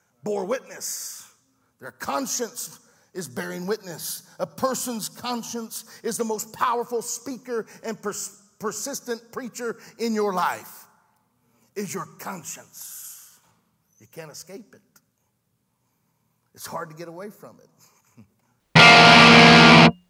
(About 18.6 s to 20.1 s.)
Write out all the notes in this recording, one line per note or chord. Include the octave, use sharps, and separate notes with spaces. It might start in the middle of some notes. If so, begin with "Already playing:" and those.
E2 A#3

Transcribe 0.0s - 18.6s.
bore witness. Their conscience is bearing witness. A person's conscience is the most powerful speaker and pers- persistent preacher in your life. Is your conscience. You can't escape it. It's hard to get away from it.